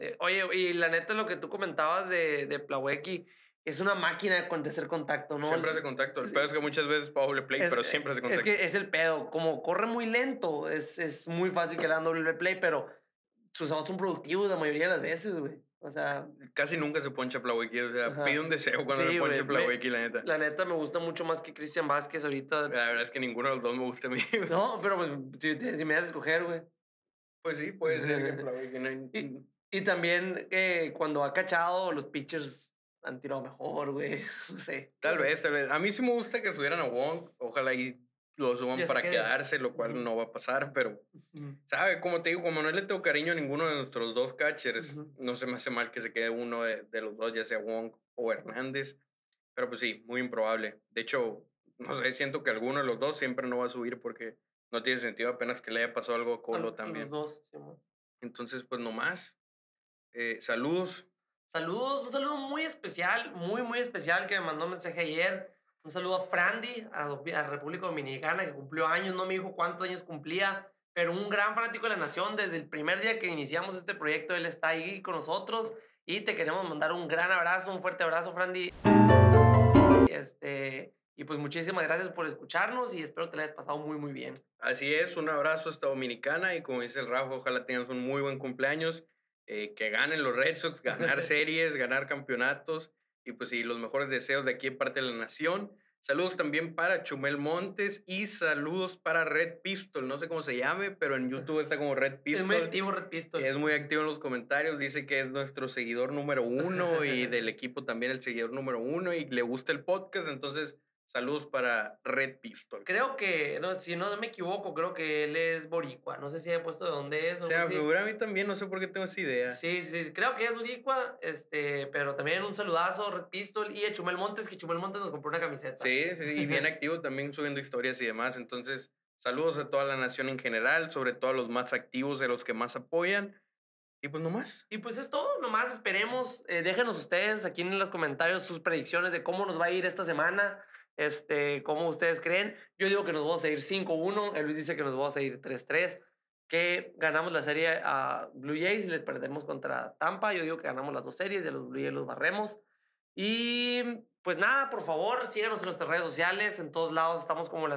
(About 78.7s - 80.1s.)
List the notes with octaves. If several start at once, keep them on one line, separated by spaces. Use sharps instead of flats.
A#2 G#3 D#4 G4 A5
F#2 F#4 C5 D5 E5
A4 F5 C6
E5 B5
A1 C#4 D#4 F4 F#4 D5 B5
C4 G4 A#4